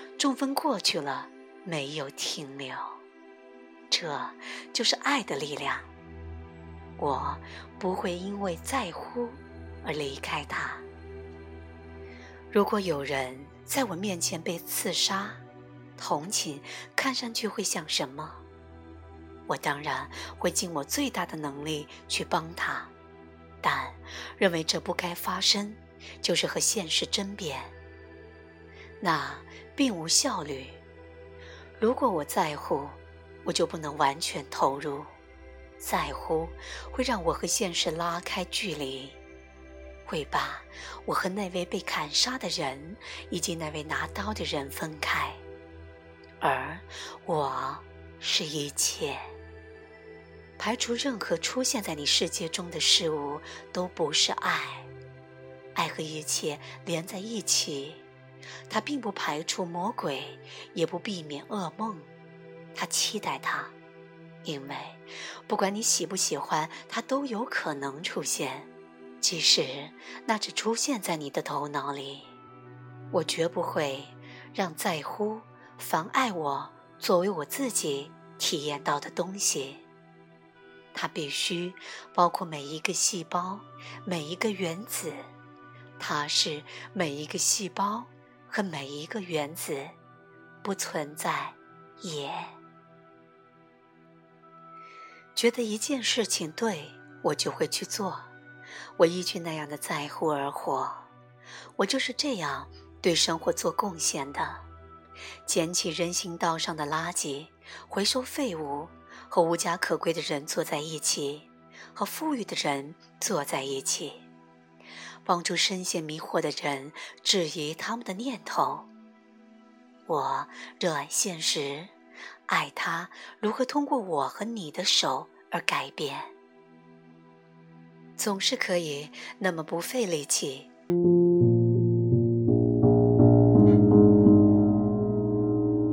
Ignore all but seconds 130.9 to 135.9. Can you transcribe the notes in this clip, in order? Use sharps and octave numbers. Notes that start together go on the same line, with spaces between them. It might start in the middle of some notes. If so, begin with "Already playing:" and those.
Already playing: F3
F3
A#2
F3
A#2
A#1
A#1
A#1
G#2
G#2
G#2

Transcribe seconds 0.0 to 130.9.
中风过去了，没有停留。这就是爱的力量。我不会因为在乎而离开他。如果有人在我面前被刺杀，同情看上去会像什么？我当然会尽我最大的能力去帮他，但认为这不该发生，就是和现实争辩，那并无效率。如果我在乎，我就不能完全投入。在乎会让我和现实拉开距离，会把我和那位被砍杀的人以及那位拿刀的人分开。而我是一切，排除任何出现在你世界中的事物都不是爱。爱和一切连在一起，它并不排除魔鬼，也不避免噩梦。他期待他，因为不管你喜不喜欢，他都有可能出现，即使那只出现在你的头脑里。我绝不会让在乎。妨碍我作为我自己体验到的东西，它必须包括每一个细胞、每一个原子。它是每一个细胞和每一个原子，不存在也。觉得一件事情对我就会去做，我依据那样的在乎而活。我就是这样对生活做贡献的。捡起人行道上的垃圾，回收废物，和无家可归的人坐在一起，和富裕的人坐在一起，帮助深陷迷惑的人质疑他们的念头。我热爱现实，爱它如何通过我和你的手而改变。总是可以那么不费力气